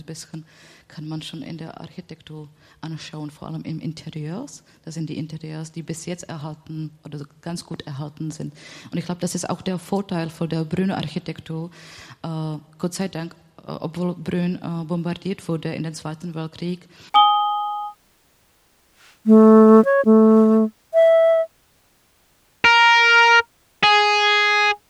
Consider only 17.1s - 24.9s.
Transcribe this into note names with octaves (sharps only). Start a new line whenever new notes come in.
G#5 D#6 G7
A3
C#5
A3
E5
A#4
G#4